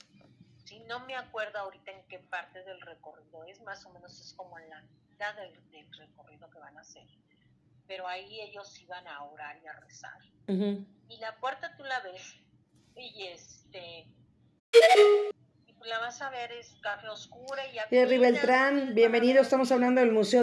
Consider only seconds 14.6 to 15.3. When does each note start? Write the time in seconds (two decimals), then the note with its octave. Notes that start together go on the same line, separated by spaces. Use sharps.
14.74 A#4
14.81 E5
14.89 F#5
14.96 G#4